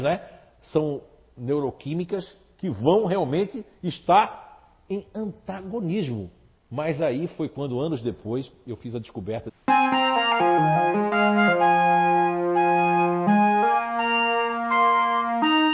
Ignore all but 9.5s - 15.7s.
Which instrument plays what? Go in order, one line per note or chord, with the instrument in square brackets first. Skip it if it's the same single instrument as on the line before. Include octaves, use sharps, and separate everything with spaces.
[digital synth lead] C4 [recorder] G#5
[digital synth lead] C4 [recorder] A#5
[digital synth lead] A#3 [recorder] A#5
[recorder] F5
[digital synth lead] F3 [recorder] G#5
[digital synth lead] D#3
F3
G#3
[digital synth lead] G#3 [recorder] F5
[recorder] F5
[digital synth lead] F3
[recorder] G#5
G#5
[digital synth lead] G#3 [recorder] G#5
[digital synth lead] A#3
[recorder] A#5
C6
[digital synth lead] D#4 [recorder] A#5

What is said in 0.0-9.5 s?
né? São neuroquímicas que vão realmente estar em antagonismo. Mas aí foi quando, anos depois, eu fiz a descoberta